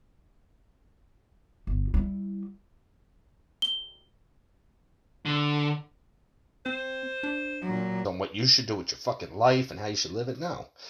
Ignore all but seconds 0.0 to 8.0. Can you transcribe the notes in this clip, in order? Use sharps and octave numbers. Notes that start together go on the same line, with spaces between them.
G1
G3 E4
G7
D3
C4 C5
D4
A#2 F#3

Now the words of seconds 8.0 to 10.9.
on what you should do with your fucking life and how you should live it. No.